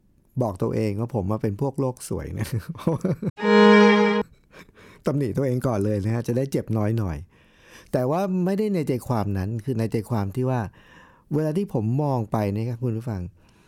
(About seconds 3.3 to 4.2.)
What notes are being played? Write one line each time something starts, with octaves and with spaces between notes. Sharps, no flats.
G#3 G#4 A#4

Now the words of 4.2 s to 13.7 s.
ตำหนิตัวเองก่อนเลยนะฮะจะได้เจ็บน้อยหน่อยแต่ว่าไม่ได้ในใจความนั้นคือในใจความที่ว่าเวลาที่ผมมองไปนะครับคุณผู้ฟัง